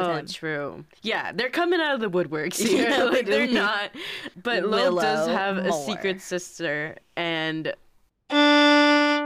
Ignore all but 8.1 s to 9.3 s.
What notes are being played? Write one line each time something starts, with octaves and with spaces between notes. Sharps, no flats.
D4